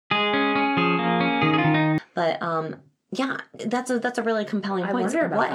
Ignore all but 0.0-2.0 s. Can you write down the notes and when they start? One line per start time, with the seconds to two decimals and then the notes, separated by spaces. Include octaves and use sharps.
0.11 G#3 G#4
0.34 C#4
0.56 C#4
0.77 F3 G#4
0.99 A#3
1.21 C#4
1.42 D#3 G#4
1.54 G#4
1.58 F4
1.64 D#3
1.74 D#4